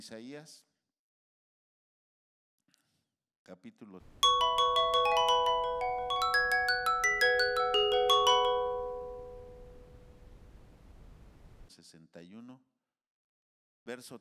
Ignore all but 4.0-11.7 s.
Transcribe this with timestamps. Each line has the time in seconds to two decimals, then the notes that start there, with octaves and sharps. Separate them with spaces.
4.23 B4 C#6
4.41 E5 B5
4.58 B4 C#6
4.76 E5 C#6
4.94 B4 C#6
5.05 G#5
5.12 E5
5.17 B5
5.28 B4 B5
5.46 E5 B5
5.64 B4
5.81 F#5
5.98 B4
6.10 C#6
6.16 F#5
6.22 E6
6.34 B4 G#6
6.52 F#5 G#6
6.69 B4 F#6
6.86 F#5 E6
7.04 G#4 B6
7.21 B4 F#5 G#6
7.39 G#4 F#6
7.56 B4 F#5 E6
7.74 G#4
7.92 B4 F#5
8.09 G#4 C#6
8.27 B4 F#5 B5
8.45 B4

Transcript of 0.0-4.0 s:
Isaías? Capítulo